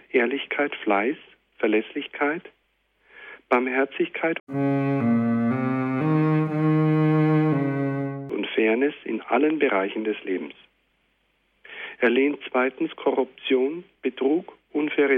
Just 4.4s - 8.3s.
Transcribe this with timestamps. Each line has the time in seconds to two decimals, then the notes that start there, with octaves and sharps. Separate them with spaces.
4.52 C#3
5.01 A#2
5.51 C3
6.01 D#3
6.51 D#3
7.52 C#3